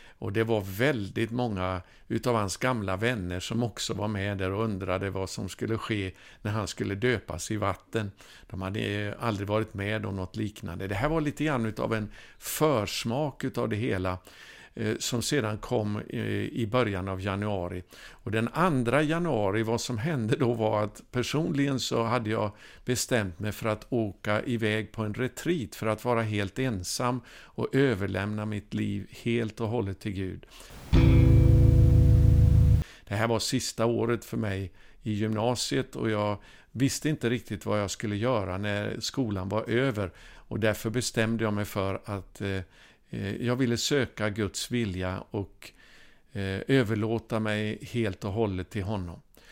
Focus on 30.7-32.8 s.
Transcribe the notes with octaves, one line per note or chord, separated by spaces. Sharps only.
D1 G#1 C3 E3